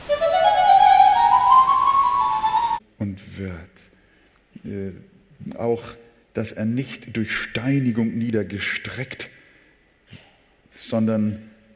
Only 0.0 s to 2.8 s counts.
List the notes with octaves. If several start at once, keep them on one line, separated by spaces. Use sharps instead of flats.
D5
E5
F#5
G#5
F#5
G5
G#5
F#5
G5
G#5
A#5
B5
C6
C#6
C#6
B5
A5
A5
A5
A#5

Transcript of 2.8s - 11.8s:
und wird. Äh, auch, dass er nicht durch Steinigung niedergestreckt, sondern